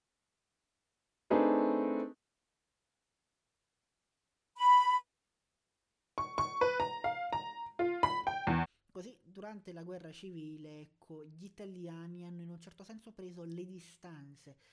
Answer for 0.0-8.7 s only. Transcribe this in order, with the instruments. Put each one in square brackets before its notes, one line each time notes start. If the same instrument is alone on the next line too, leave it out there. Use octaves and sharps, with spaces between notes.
[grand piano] A3 C4 D4 D#4 G#4 B4
[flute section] B5
[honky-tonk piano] C#6
C#6
B4
A#5
F5
A#5
F4
B5
G5
E2